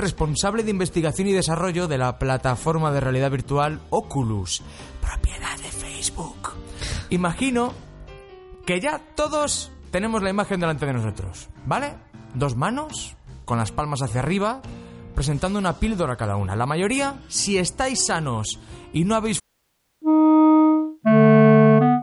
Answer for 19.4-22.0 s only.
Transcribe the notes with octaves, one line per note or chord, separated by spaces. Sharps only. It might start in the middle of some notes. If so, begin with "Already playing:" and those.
D#4
D3 A3
B3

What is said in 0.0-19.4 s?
responsable de investigación y desarrollo de la plataforma de realidad virtual Oculus, propiedad de Facebook. Imagino que ya todos tenemos la imagen delante de nosotros, ¿vale? Dos manos, con las palmas hacia arriba, presentando una píldora cada una. La mayoría, si estáis sanos y no habéis